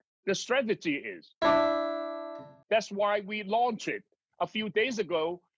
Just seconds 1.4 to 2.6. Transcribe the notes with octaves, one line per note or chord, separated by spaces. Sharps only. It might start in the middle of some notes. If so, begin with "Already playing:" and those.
D4 E4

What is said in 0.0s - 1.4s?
the strategy is.